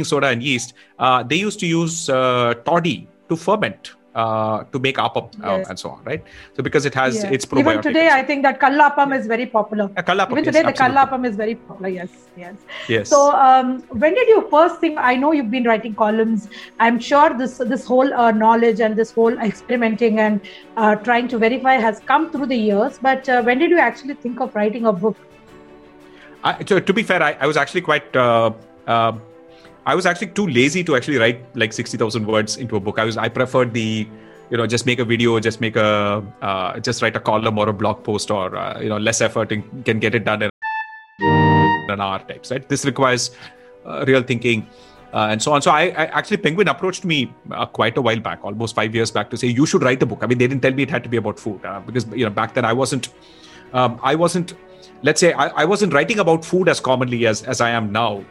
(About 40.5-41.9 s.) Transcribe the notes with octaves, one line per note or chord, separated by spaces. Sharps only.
A5
G2 D#3 G3 A#3 A#5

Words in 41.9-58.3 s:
an hour types right? This requires uh, real thinking uh, and so on. So I, I, actually penguin approached me uh, quite a while back almost five years back to say you should write a book. I mean they didn't tell me it had to be about food uh, because you know back then i wasn't um, i wasn't let's say I, I, wasn't writing about food as commonly as, as I am now.